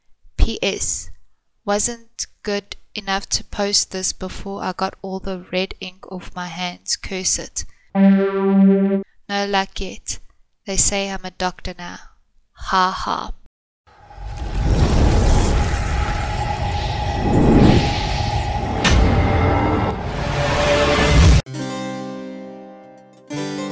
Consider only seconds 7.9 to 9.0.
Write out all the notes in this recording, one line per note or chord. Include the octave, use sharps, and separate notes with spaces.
G3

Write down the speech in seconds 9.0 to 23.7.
No luck yet. They say I'm a doctor now. Ha ha.